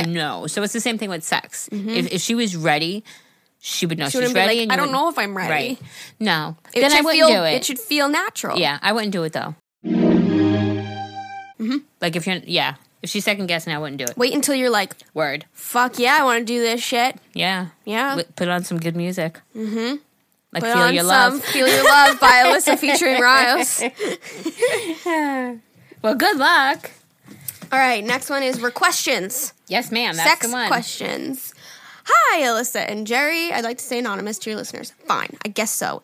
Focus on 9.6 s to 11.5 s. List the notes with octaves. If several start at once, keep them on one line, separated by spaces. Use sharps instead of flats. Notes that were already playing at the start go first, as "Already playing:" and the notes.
F3 G3 A#3 D#4 E4
G#2 G#3 D#4 G4 D#5 G#6
G5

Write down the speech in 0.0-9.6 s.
Mm-hmm. know. So it's the same thing with sex. If, if she was ready, she would know she's wouldn't ready. like, I don't know if I'm ready. Right? No, It then I should wouldn't feel. do it. It should feel natural. yeah, I wouldn't do it though.